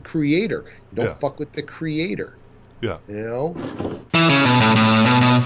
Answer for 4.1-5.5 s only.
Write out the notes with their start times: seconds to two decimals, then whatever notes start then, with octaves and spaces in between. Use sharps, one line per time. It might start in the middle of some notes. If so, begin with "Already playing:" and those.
4.15 E3
4.30 C#3
4.45 B2
4.60 A2
4.76 A2
5.06 B2
5.21 B2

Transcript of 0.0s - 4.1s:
creator. You don't yeah. fuck with the creator. Yeah. You know?